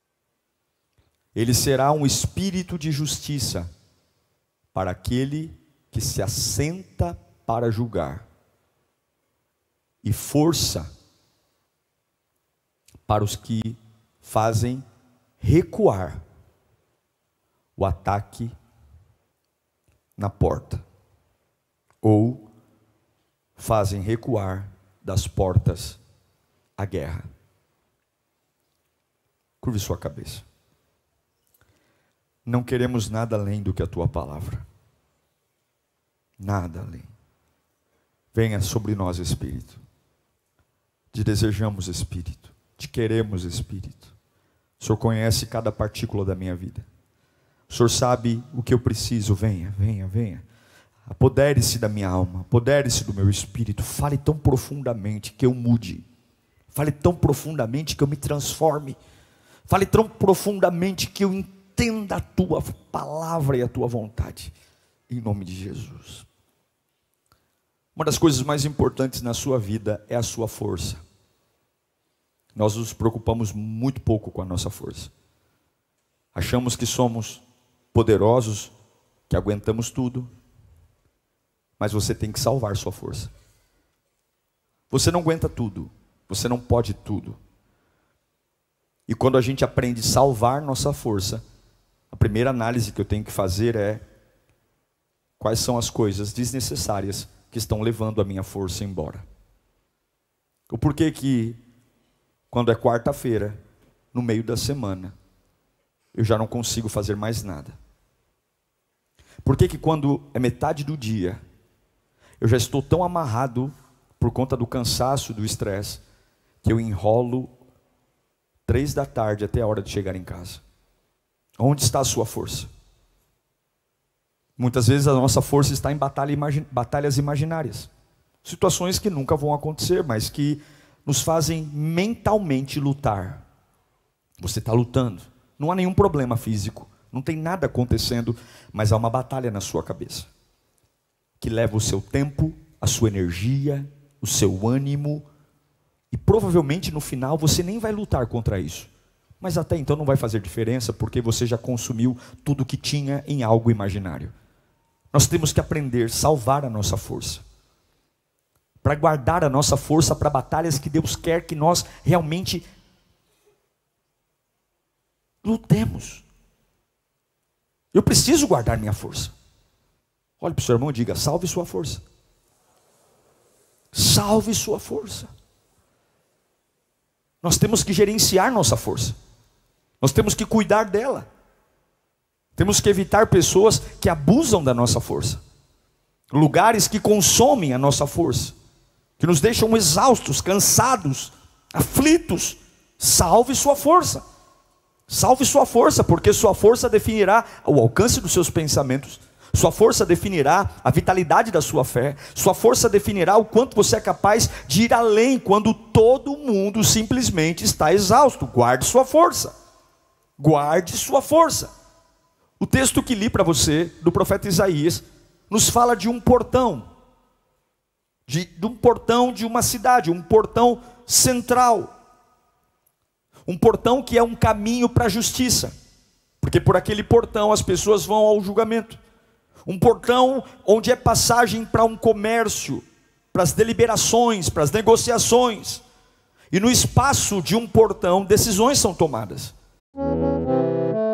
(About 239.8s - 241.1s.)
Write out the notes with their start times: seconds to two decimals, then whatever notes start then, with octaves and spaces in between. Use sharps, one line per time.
239.96 E2 C#4
240.20 C#4
240.43 C3 E3 C4
240.90 A3